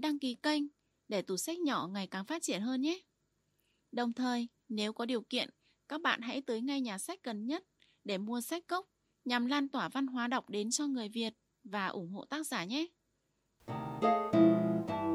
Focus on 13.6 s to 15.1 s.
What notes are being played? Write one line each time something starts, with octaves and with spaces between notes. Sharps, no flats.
D2 C3 D#3
A3 G#4 A4 C#5 D#5 F5
B2 F3 G#3 C#4 E4
G2 E3 E4 E5 A5